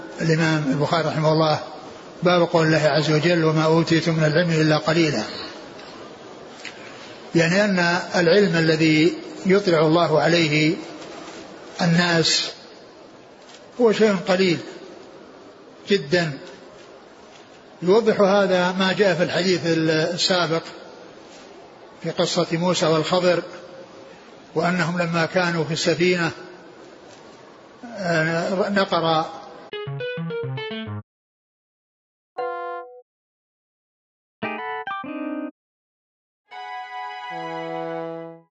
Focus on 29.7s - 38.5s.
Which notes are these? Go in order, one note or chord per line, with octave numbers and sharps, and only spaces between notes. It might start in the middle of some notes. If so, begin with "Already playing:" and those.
G#4
C#3
B4
E3
A#4
C3
A4
A3
G#2
F4 B4 F#5
A3 D#4 G4 G#4
A4 F#5 B5
G5 D6
C4 D4 D#4
G#4 F#5 G#5 B5
E3